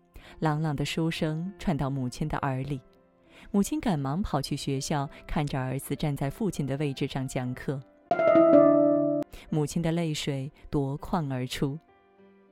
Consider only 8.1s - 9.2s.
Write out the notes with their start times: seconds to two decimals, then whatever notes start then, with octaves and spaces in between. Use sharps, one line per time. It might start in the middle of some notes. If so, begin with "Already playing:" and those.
8.11 F3 F5
8.19 E5
8.27 D#5
8.35 E4 E5
8.53 D3 D4 D5
8.96 D3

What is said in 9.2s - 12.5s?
母亲的泪水夺眶而出。